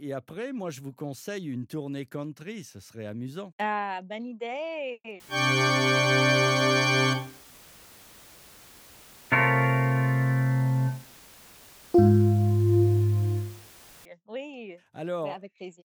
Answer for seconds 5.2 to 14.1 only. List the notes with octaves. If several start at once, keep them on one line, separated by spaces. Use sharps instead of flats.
C3 D4 D5 G5 C#6 G6
C3 A3 F4 A#4 C#5
G#2 F4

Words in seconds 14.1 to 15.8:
Oui, Alors, avec plaisir.